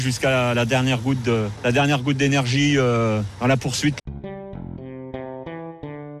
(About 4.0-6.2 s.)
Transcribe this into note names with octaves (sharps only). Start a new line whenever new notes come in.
C#2
G3
F1
C3
C3
E3
D3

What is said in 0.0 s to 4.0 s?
jusqu'à la dernière goutte la dernière goutte d'énergie euh, dans la poursuite.